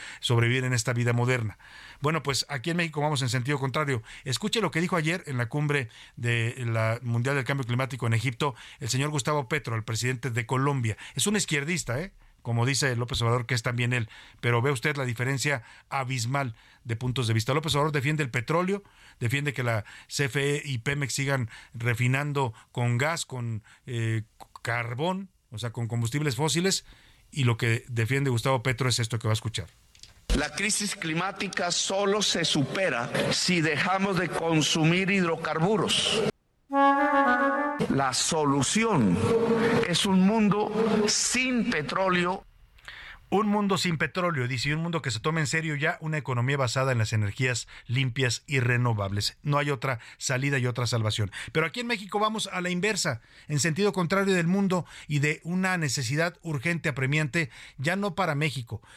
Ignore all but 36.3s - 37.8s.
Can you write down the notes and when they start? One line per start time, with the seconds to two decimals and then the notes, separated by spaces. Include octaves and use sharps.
36.71 C#4
36.97 D4
37.11 C#4
37.24 B3
37.38 C#4
37.53 D4